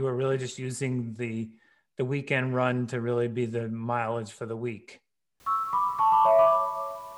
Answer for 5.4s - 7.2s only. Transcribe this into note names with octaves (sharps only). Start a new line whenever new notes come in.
C#6 E6
B5 D6
A5 C#6
B5 D6
C#5 E5
B5 D6